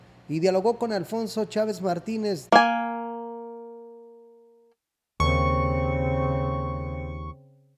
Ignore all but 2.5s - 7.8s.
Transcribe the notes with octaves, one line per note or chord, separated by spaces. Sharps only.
A#3 G#5
D#2 C#3 C4 C#6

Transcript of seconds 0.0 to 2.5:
y dialogó con Alfonso Chávez Martínez,